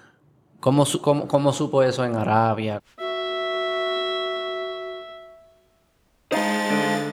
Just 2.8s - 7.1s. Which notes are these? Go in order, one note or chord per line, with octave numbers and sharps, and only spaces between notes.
F#4 E5
G#3 D#4 C5 F5 A6
D3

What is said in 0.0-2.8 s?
¿cómo, su- cómo- cómo supo eso en Arabia?